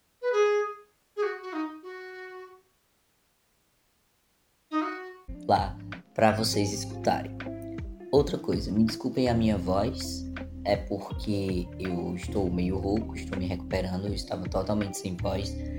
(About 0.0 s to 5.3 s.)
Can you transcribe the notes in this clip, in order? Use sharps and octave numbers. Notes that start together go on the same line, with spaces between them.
B4
G#4
G#4
F#4
F#4
D#4
F#4
D#4
F#4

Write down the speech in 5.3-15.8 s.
lá para vocês escutarem. Outra coisa, me desculpem a minha voz, é porque eu estou meio rouco, estou me recuperando, eu estava totalmente sem voz.